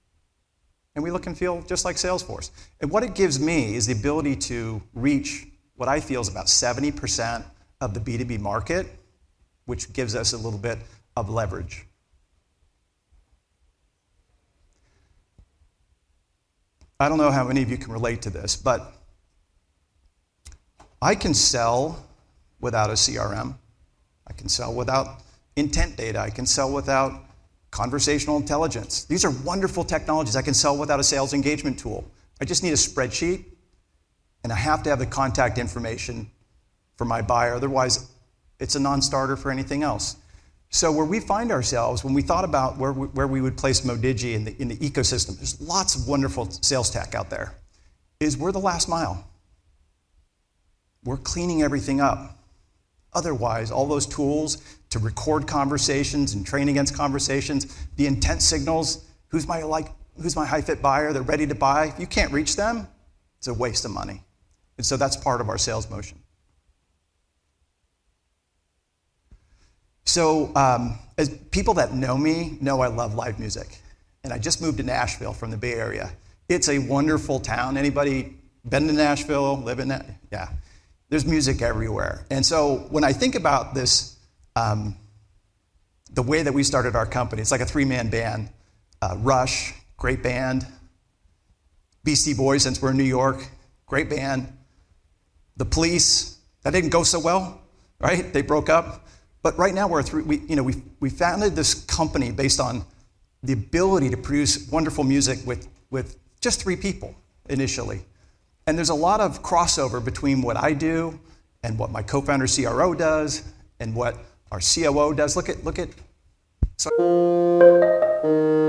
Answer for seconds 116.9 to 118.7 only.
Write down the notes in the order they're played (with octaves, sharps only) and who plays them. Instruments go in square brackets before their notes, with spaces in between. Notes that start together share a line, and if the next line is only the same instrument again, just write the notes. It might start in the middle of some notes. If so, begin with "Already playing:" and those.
Already playing: [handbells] A#4
[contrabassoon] F3
[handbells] C5
D#5
D#5
[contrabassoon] D#3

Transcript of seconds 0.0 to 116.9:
And we look and feel just like Salesforce. And what it gives me is the ability to reach what I feel is about 70% of the B2B market, which gives us a little bit of leverage. I don't know how many of you can relate to this, but I can sell without a CRM. I can sell without intent data. I can sell without conversational intelligence. These are wonderful technologies I can sell without a sales engagement tool. I just need a spreadsheet, and I have to have the contact information for my buyer. Otherwise, it's a non starter for anything else. So, where we find ourselves, when we thought about where we, where we would place Modigie in the, in the ecosystem, there's lots of wonderful sales tech out there, is we're the last mile. We're cleaning everything up. Otherwise, all those tools to record conversations and train against conversations, the intent signals, who's my like who's my high fit buyer, they're ready to buy. If you can't reach them, it's a waste of money. And so that's part of our sales motion. So, um, as people that know me know I love live music. And I just moved to Nashville from the Bay Area. It's a wonderful town. Anybody been to Nashville, live in that? Yeah. There's music everywhere. And so when I think about this, um, the way that we started our company, it's like a three man band. Uh, Rush, great band. Beastie Boys, since we're in New York, great band. The Police, that didn't go so well, right? They broke up. But right now, we're three, we, you know, we, we founded this company based on the ability to produce wonderful music with, with just three people initially. And there's a lot of crossover between what I do and what my co founder CRO does and what our COO does. Look at, look at, so